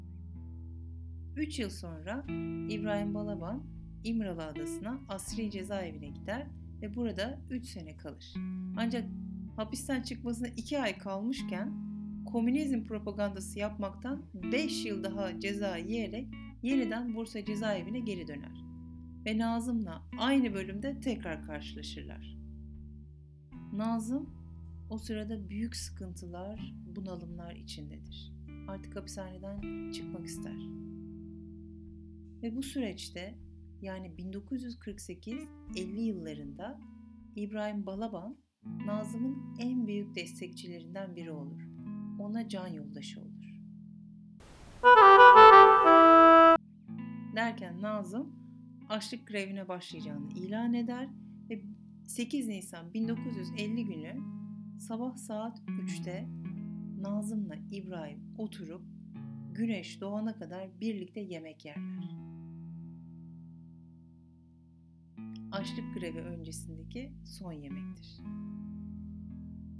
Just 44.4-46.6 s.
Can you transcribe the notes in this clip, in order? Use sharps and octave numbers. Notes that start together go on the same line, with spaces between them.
B4
A4
G4
B4
A4
G4
E4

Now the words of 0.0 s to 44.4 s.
Üç yıl sonra İbrahim Balaban İmralı Adası'na asri cezaevine gider ve burada 3 sene kalır. Ancak hapisten çıkmasına 2 ay kalmışken komünizm propagandası yapmaktan 5 yıl daha ceza yiyerek yeniden Bursa cezaevine geri döner. Ve Nazım'la aynı bölümde tekrar karşılaşırlar. Nazım o sırada büyük sıkıntılar, bunalımlar içindedir. Artık hapishaneden çıkmak ister. Ve bu süreçte yani 1948-50 yıllarında İbrahim Balaban Nazım'ın en büyük destekçilerinden biri olur. Ona can yoldaşı olur.